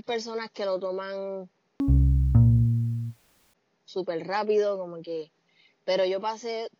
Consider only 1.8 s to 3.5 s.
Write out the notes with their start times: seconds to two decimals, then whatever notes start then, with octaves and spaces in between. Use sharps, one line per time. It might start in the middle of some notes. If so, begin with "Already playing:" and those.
Already playing: C#4
1.88 C2
2.35 A#2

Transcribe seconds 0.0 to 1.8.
personas que lo toman